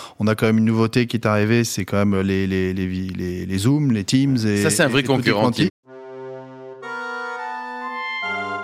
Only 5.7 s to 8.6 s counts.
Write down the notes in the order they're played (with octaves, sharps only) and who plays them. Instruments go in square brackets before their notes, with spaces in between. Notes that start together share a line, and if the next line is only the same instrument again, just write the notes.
[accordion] C3
[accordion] B3 [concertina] A#4 A#5 C#6
[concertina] A5
[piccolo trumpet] C6
[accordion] G2 F5 [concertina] G#3 F6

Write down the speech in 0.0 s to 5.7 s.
On a quand même une nouveauté qui est arrivée, c'est quand même les, les, les, les, les Zooms, les Teams. Et, Ça, c'est un vrai concurrent. Teams.